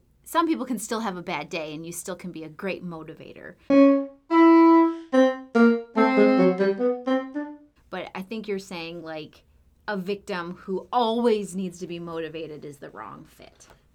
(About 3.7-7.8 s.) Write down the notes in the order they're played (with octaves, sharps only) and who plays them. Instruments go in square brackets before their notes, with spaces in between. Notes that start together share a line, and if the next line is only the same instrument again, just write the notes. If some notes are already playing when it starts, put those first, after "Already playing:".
Already playing: [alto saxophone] C#4
[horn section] E4
[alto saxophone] C4
A#3
[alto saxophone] A3 [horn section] C4
[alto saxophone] G#3
F#3
G3
B3
C4
D4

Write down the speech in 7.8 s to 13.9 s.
But I think you're saying like a victim who always needs to be motivated is the wrong fit.